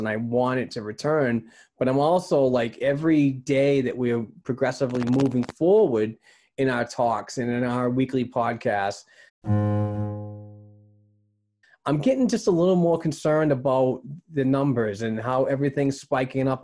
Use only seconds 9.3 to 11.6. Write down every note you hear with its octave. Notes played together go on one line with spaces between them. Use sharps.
G#2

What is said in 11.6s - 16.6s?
I'm getting just a little more concerned about the numbers and how everything's spiking up